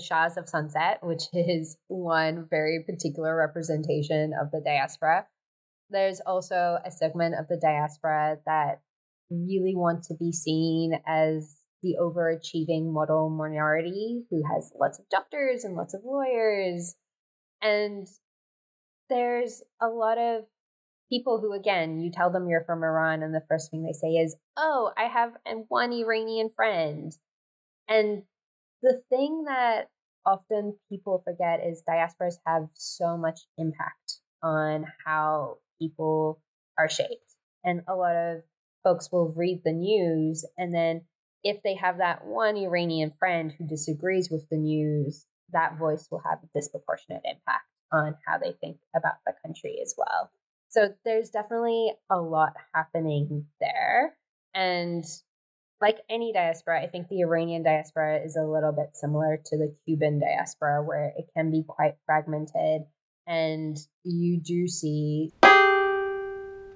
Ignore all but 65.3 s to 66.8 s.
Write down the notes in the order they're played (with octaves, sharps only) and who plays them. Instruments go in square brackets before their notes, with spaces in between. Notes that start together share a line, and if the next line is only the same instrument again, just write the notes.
[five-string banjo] G4 G#4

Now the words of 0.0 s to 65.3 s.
Shahs of Sunset, which is one very particular representation of the diaspora. There's also a segment of the diaspora that really want to be seen as the overachieving model minority who has lots of doctors and lots of lawyers. And there's a lot of people who, again, you tell them you're from Iran, and the first thing they say is, Oh, I have one Iranian friend. And the thing that often people forget is diasporas have so much impact on how people are shaped. And a lot of folks will read the news and then if they have that one Iranian friend who disagrees with the news, that voice will have a disproportionate impact on how they think about the country as well. So there's definitely a lot happening there. And like any diaspora, I think the Iranian diaspora is a little bit similar to the Cuban diaspora, where it can be quite fragmented. And you do see